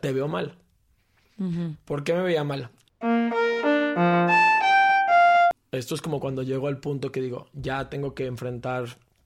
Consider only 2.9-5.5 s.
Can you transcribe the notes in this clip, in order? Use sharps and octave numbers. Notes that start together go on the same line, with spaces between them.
A#3
A#4
D4
F3
A5
G5
F5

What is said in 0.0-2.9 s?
te veo mal. Uh -huh. ¿Por qué me veía mal?